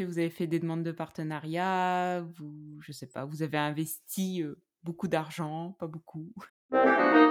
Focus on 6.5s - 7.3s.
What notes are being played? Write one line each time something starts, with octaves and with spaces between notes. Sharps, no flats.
C2 C4
E3 A3 G4
E3 F3 G3 B3 D4 F#4
A#3 D#4